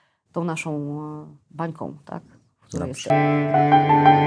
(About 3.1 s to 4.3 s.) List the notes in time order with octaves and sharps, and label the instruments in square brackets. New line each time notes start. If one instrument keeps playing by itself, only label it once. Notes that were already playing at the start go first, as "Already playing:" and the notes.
Already playing: [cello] D3 [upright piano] E5 G5
[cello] D3 [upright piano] F#5
[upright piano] G5
A5
G5